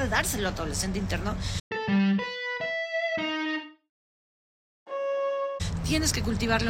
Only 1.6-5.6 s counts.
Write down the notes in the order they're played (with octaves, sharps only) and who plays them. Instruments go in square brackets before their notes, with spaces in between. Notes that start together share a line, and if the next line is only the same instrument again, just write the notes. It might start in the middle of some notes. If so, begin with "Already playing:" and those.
[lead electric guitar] A4
G3
B4
E5
D#4
[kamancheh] C#5